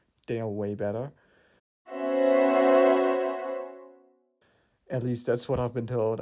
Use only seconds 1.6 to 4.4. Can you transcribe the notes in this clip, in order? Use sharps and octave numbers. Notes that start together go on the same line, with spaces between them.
B3 C#4 F#4 C5 C#5 E5